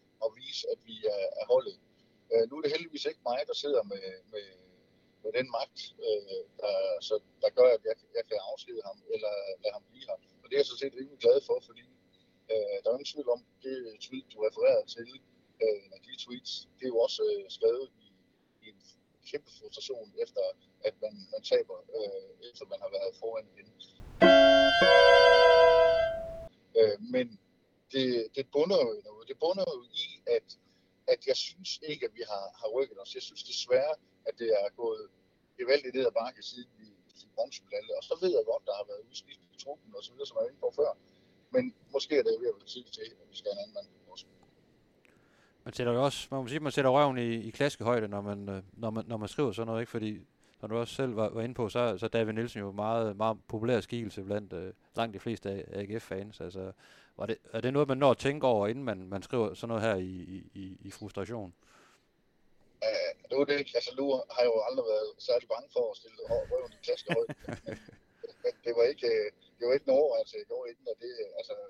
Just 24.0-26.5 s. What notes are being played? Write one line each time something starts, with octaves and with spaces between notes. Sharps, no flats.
C#4 F4 E5 F5 G6
B4 C#5 E5